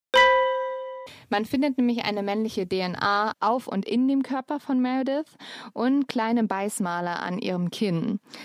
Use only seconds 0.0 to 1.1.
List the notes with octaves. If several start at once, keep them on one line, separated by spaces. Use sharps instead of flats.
C5 B5 B6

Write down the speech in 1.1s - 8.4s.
Man findet nämlich eine männliche DNA auf und in dem Körper von Meredith und kleine Beißmale an ihrem Kinn.